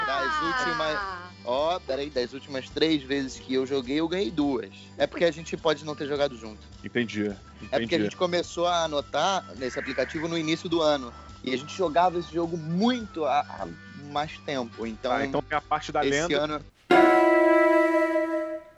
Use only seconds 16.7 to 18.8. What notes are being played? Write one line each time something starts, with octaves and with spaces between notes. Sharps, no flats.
E4 F4 C#5 D#5 F#5